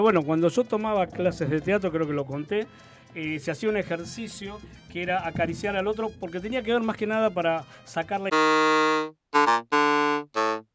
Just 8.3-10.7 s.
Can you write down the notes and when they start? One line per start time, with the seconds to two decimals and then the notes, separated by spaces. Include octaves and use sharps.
8.32 D#3
9.34 D3
9.46 A#2
9.72 D3
10.36 A2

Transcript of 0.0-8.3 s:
Bueno, cuando yo tomaba clases de teatro, creo que lo conté, eh, se hacía un ejercicio que era acariciar al otro, porque tenía que ver más que nada para sacar la